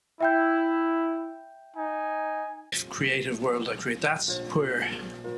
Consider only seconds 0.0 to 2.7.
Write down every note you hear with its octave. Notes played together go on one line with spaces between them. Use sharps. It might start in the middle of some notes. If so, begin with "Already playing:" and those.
E4 E5 G5 G6
D#4 G#5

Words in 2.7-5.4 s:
creative world I create. That's where